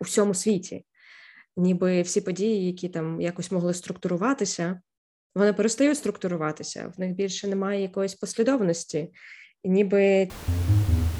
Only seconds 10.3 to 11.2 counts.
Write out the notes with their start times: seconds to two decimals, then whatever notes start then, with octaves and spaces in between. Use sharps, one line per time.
10.48 F2
10.68 G#2
10.88 E2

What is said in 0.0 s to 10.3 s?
всьому світі. Ніби всі події, які там якось могли структуруватися, вони перестають структуруватися, в них більше немає якоїсь послідовності, і ніби